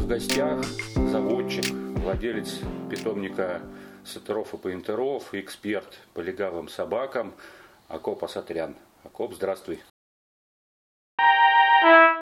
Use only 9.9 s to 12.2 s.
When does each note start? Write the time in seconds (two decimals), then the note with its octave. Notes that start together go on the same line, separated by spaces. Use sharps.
11.19 G5 A#5
11.83 E4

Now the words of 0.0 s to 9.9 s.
в гостях заводчик, владелец питомника сеттеров и пойнтеров, эксперт по легавым собакам Акоп Асатрян. Акоп, здравствуй.